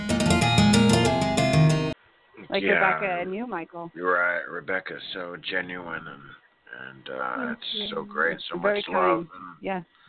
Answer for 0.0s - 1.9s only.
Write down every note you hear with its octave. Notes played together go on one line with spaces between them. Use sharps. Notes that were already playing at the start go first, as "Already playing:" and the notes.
Already playing: G#3
A#2 D#4
D#4
F3 F4
A#2 G#4
G#3
A#2 A#4
F3 F4
C3 G#4
G#3
C3 F4
D#3
C3 D#4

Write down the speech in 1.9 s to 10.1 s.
like yeah. Rebekah and you, Michael. You're right. Rebekah's so genuine and and uh, Thank it's so great, so Very much love. kind. And Yes.